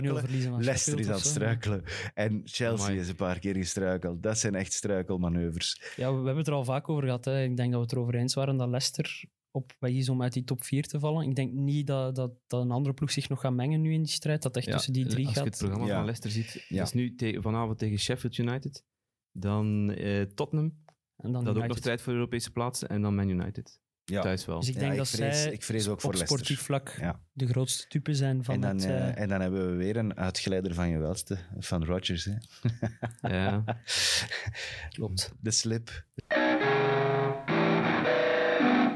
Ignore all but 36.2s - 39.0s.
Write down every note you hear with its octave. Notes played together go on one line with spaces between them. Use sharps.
D#4 C#5 D#5
C3 G#4
A2 E3 D4 E4 G4
F#2 A#2 D#3 F#3
A#4 B4 D#5
F#3 A3 B3 D4